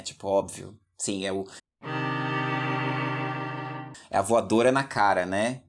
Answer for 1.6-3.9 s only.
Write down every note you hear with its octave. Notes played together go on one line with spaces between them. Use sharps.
C3 D#3 D4 G4